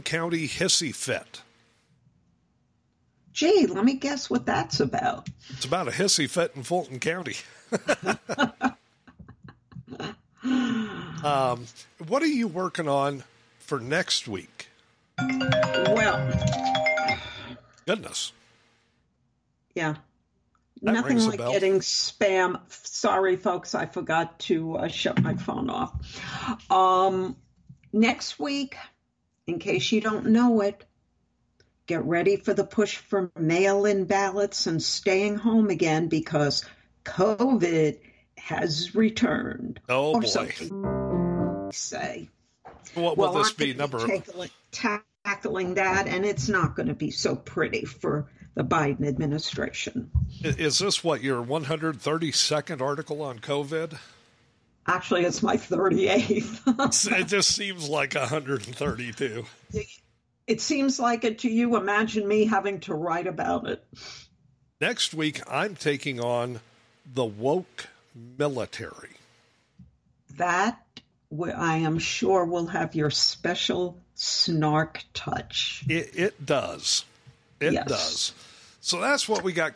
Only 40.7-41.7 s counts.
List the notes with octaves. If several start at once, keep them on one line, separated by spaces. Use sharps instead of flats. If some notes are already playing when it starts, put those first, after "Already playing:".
Already playing: G3
C2
F3
G2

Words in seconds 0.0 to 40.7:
County hissy fit. Gee, let me guess what that's about. It's about a hissy fit in Fulton County. Um, what are you working on for next week? Well, Goodness. yeah. That Nothing like getting spam. Sorry, folks, I forgot to uh, shut my phone off. Um, next week, in case you don't know it, get ready for the push for mail in ballots and staying home again because COVID has returned. Oh, or boy. so they